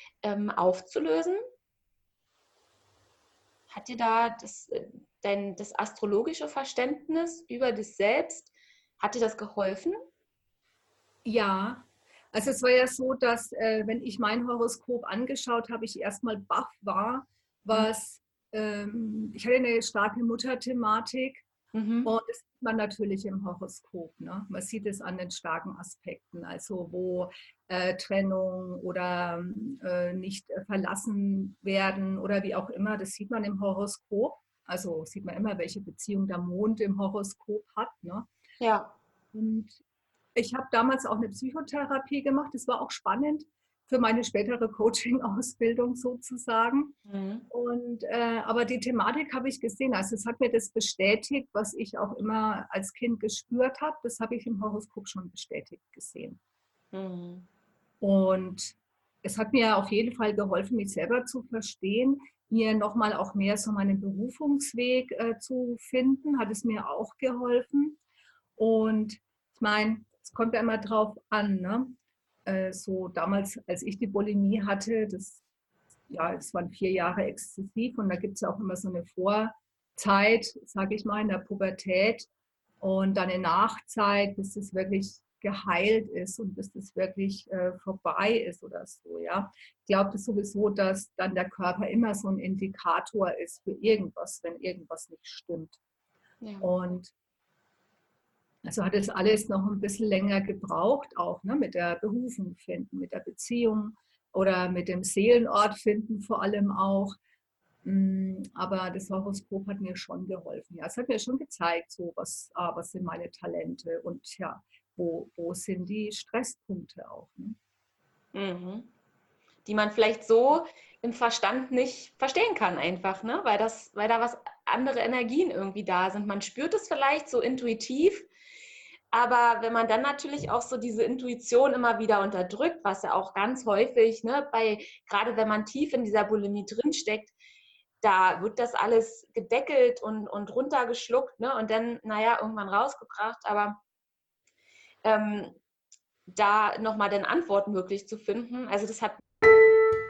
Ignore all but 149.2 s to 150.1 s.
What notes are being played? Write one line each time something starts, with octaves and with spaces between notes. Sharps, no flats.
A4 B6